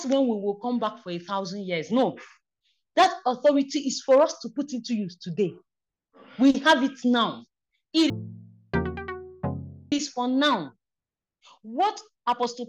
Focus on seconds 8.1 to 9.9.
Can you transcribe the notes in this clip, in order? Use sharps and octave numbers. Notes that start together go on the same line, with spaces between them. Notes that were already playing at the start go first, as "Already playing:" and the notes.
Already playing: A2 F3 A3
E2 C#3 F3 A#3 G4
F#4
G4
F#4
F#2 C#3 F3 G#3 B3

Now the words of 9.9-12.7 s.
is for now. What Apostle